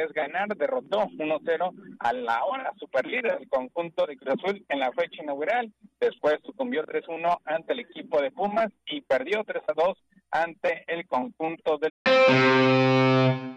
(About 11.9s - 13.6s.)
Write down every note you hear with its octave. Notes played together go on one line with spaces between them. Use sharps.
C4
C3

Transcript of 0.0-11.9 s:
es ganar, derrotó 1-0 a la hora super líder del conjunto de Cruz Azul en la fecha inaugural, después sucumbió 3-1 ante el equipo de Pumas y perdió 3-2 ante el conjunto de